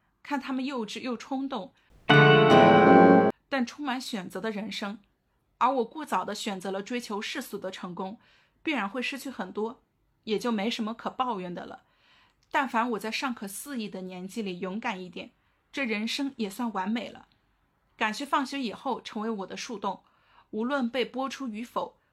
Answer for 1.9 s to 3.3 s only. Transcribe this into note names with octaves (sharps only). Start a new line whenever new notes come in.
D3 F3 G#3 A3 F#5
E2 A2 G#3 C4 G5
F#2